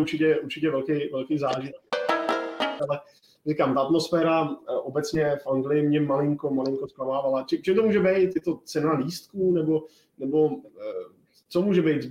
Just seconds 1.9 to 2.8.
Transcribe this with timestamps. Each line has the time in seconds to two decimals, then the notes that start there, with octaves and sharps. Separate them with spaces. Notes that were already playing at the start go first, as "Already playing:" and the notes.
1.93 B4 C5 D5
2.09 D#4 E4 A#4
2.29 E4 A#4 C5
2.60 C#4 D#4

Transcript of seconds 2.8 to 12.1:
ale říkám, ta atmosféra uh, obecně v Anglii mě malinko, malinko zklamávala. Čím to může být? Je to cena lístků nebo, nebo uh, co může být